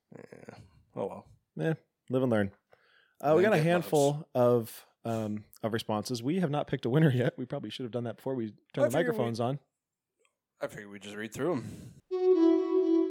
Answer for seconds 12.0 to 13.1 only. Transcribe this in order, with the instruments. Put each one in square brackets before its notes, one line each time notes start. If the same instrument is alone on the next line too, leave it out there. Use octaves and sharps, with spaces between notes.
[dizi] F#4
F#4
E4
F#4
E4